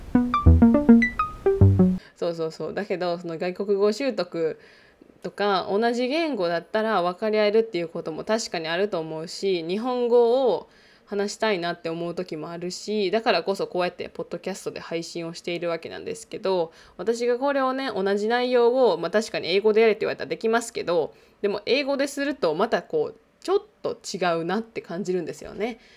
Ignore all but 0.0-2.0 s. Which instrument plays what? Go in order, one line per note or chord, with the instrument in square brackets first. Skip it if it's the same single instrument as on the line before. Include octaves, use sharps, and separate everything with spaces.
[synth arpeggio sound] B3
D6
E2
A#3
D4
A#3
B6
D#6
G4
G2
F#3